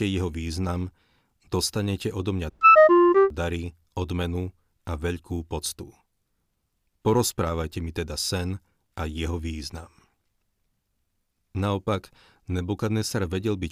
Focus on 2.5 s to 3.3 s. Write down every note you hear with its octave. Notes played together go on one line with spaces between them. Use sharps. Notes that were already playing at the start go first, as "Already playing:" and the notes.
E6
D#5
F4
G4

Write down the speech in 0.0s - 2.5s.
jeho význam, dostanete odo mňa